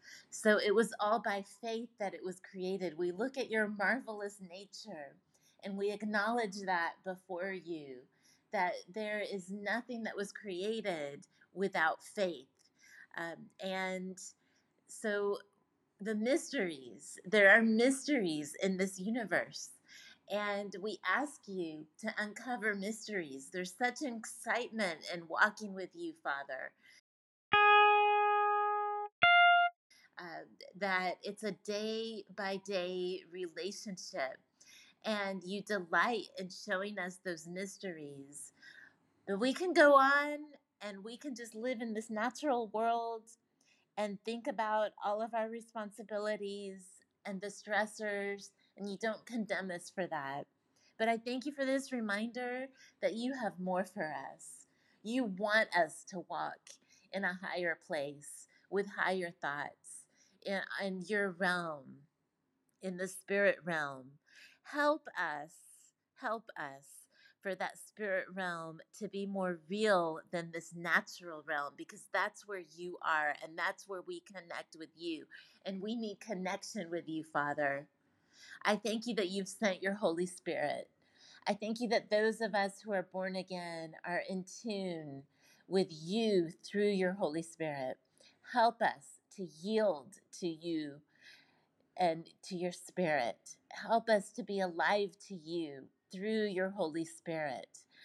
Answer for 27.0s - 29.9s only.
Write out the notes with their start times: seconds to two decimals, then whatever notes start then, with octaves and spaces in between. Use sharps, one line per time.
27.53 G#4
29.23 F5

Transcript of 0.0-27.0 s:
So it was all by faith that it was created. We look at your marvelous nature and we acknowledge that before you, that there is nothing that was created without faith. Um, and so the mysteries, there are mysteries in this universe. And we ask you to uncover mysteries. There's such excitement in walking with you, Father,